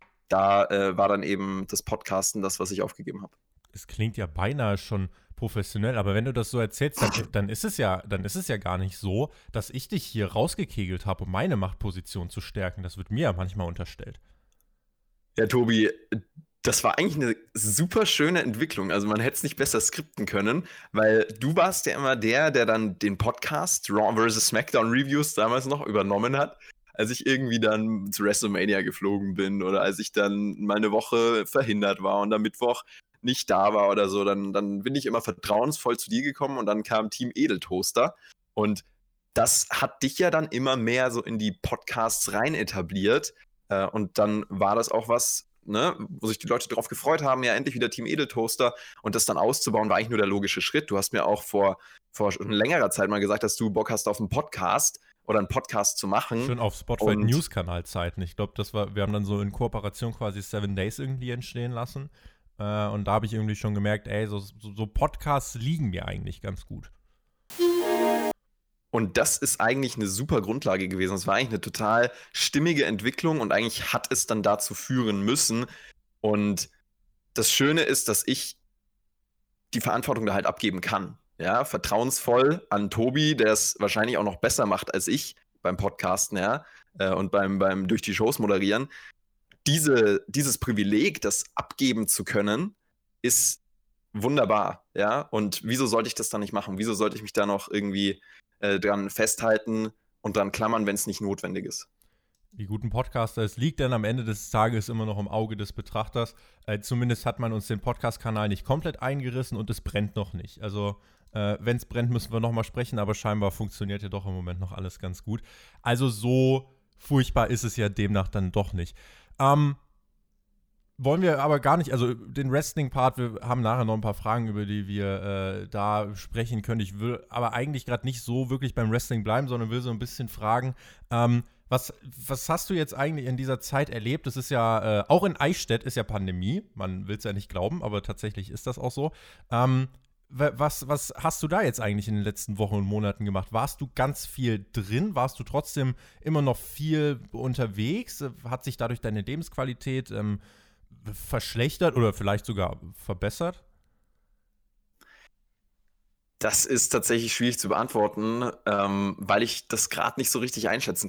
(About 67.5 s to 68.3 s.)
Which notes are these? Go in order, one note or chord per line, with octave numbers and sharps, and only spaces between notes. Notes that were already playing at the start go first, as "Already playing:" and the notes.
F4
A#3 D#4 G#4